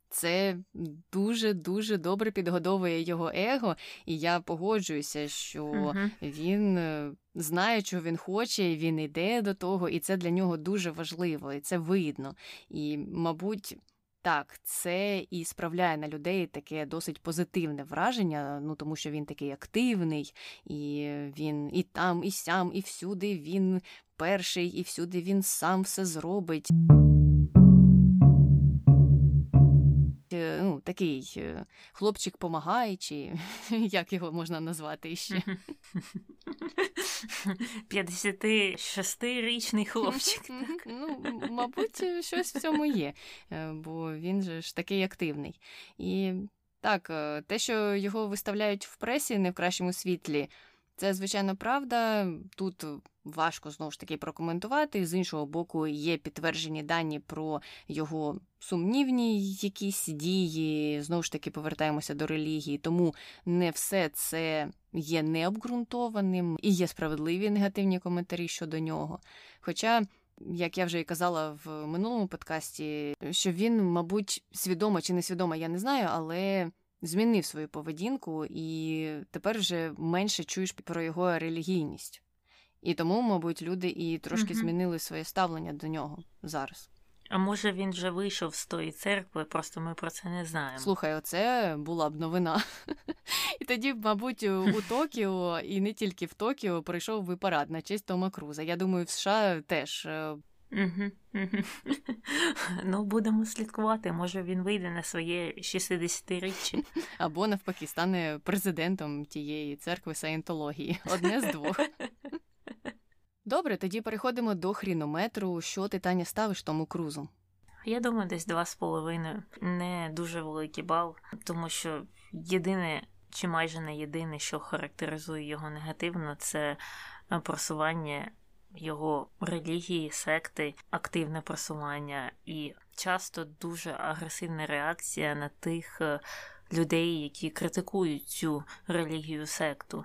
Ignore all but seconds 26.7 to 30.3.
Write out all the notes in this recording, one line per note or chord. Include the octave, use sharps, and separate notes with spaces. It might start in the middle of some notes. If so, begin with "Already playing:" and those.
Already playing: E3
D2 D3
D2 C#3 F#3
D2 C#3
D2 C#3
D2 C#3